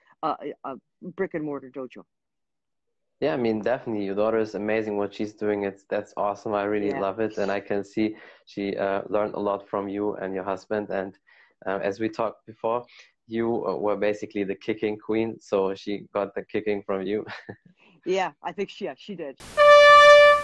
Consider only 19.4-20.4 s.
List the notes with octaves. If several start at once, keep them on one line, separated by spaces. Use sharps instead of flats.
D5